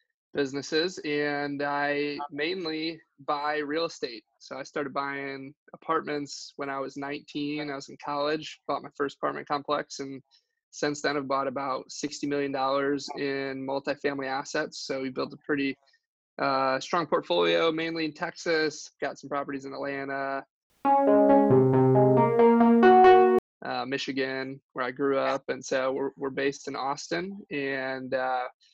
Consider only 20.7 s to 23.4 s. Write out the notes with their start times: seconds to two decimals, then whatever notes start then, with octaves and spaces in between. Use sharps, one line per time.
20.85 C#4
21.07 G#3
21.29 C#4
21.50 C3
21.73 C3
21.95 G#3
22.17 A#3
22.39 A#3
22.60 A#3
22.83 F#4
23.04 F#4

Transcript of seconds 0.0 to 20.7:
businesses, and I mainly buy real estate. So I started buying apartments when I was 19. I was in college, bought my first apartment complex, and since then I've bought about $60 million in multifamily assets. So we built a pretty uh, strong portfolio, mainly in Texas. Got some properties in Atlanta,